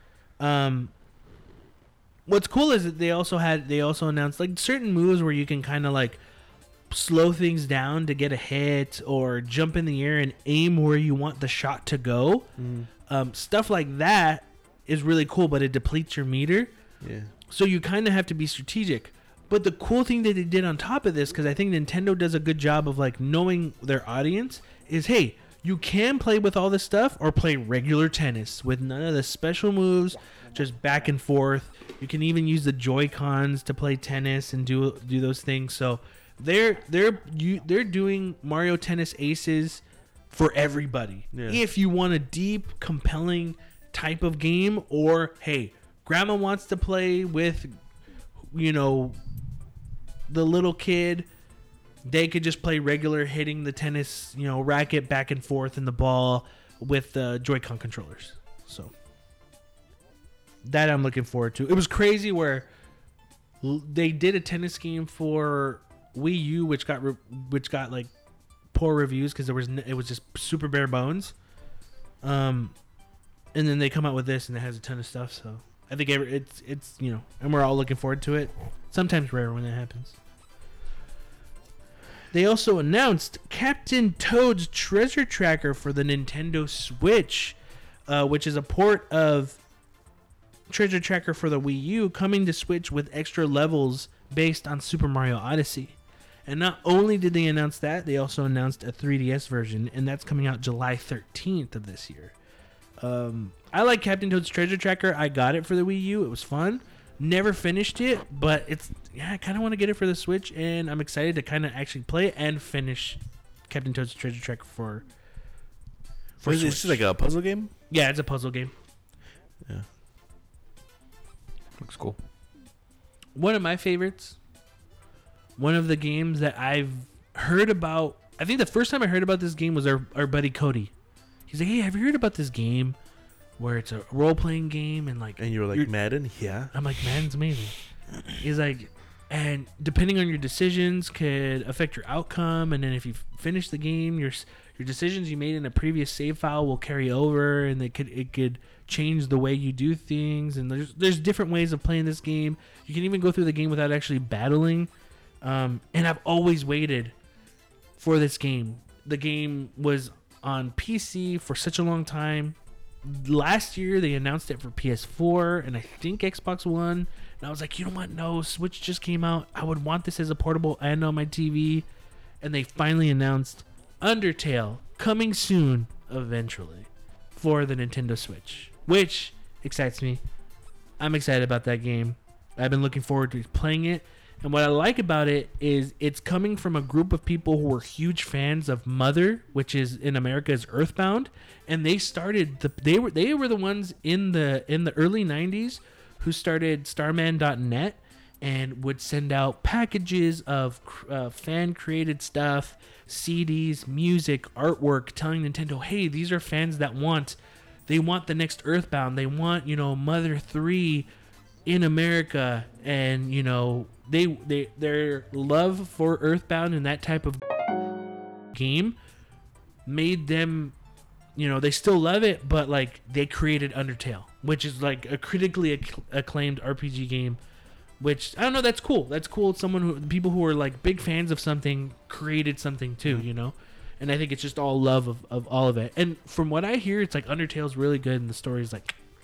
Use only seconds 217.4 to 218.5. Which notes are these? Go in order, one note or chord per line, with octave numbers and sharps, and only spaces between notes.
C#5
D#5
F5
G#2 F#3 F#5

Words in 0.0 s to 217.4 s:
Um, what's cool is that they also had they also announced like certain moves where you can kind of like slow things down to get a hit or jump in the air and aim where you want the shot to go. Um, stuff like that is really cool, but it depletes your meter. Yeah. So you kind of have to be strategic. But the cool thing that they did on top of this, because I think Nintendo does a good job of like knowing their audience, is hey, you can play with all this stuff or play regular tennis with none of the special moves, just back and forth. You can even use the Joy Cons to play tennis and do do those things. So they're they're you they're doing Mario Tennis Aces for everybody. Yeah. If you want a deep, compelling type of game, or hey, grandma wants to play with, you know, the little kid, they could just play regular hitting the tennis, you know, racket back and forth in the ball with the Joy-Con controllers. So that I'm looking forward to. It was crazy where they did a tennis game for Wii U, which got re- which got like poor reviews because there was n- it was just super bare bones. Um, and then they come out with this and it has a ton of stuff. So I think every, it's it's you know, and we're all looking forward to it. Sometimes rare when that happens. They also announced Captain Toad's Treasure Tracker for the Nintendo Switch, uh, which is a port of Treasure Tracker for the Wii U coming to Switch with extra levels based on Super Mario Odyssey. And not only did they announce that, they also announced a 3DS version, and that's coming out July 13th of this year. Um, I like Captain Toad's Treasure Tracker. I got it for the Wii U. It was fun. Never finished it, but it's yeah. I kind of want to get it for the Switch, and I'm excited to kind of actually play it and finish Captain Toad's Treasure Tracker for. For Is Switch. like a puzzle game? yeah, it's a puzzle game. Yeah. Looks cool. one of my favorites one of the games that i've heard about i think the first time i heard about this game was our, our buddy cody he's like hey have you heard about this game where it's a role-playing game and like And you were like You're- Madden? Yeah. i'm like it's amazing he's like and depending on your decisions could affect your outcome and then if you finish the game your your decisions you made in a previous save file will carry over and it could it could change the way you do things and there's there's different ways of playing this game you can even go through the game without actually battling um, and i've always waited for this game the game was on pc for such a long time last year they announced it for PS4 and I think Xbox One. And I was like, you know what? No, Switch just came out. I would want this as a portable and on my TV. And they finally announced Undertale coming soon, eventually, for the Nintendo Switch, which excites me. I'm excited about that game. I've been looking forward to playing it. And what I like about it is it's coming from a group of people who were huge fans of Mother, which is in America is Earthbound, and they started the they were they were the ones in the in the early 90s who started starmen.net and would send out packages of uh, fan created stuff, CDs, music, artwork telling Nintendo, "Hey, these are fans that want they want the next Earthbound. They want, you know, Mother 3 in America and, you know, they they their love for Earthbound and that type of